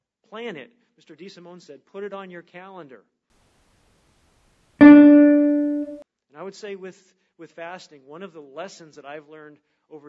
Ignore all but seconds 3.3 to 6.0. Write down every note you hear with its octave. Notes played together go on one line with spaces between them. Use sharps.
D4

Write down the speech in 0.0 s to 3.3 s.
Plan it. Mr. DeSimone said, put it on your calendar.